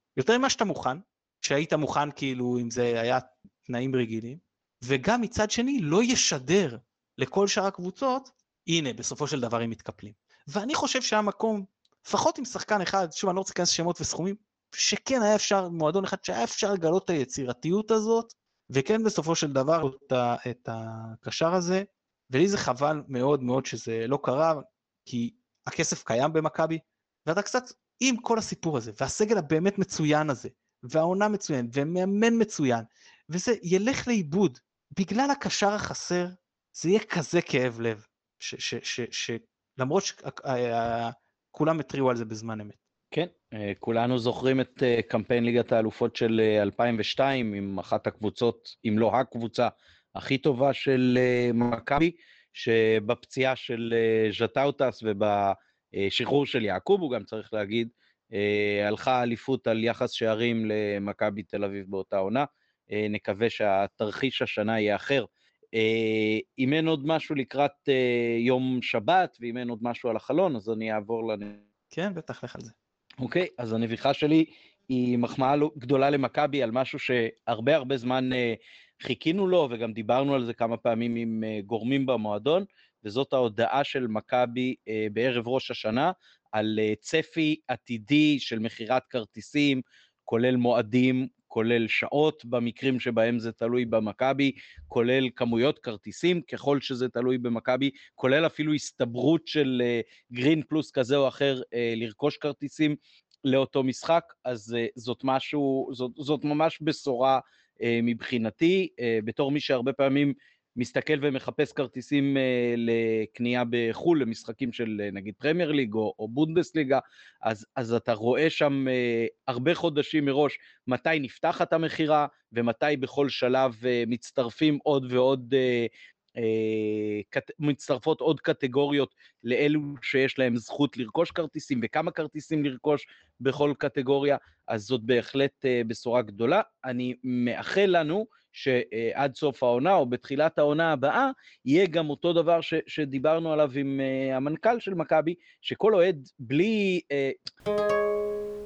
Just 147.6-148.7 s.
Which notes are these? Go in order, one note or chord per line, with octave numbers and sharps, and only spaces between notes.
G#3
G#4
C#5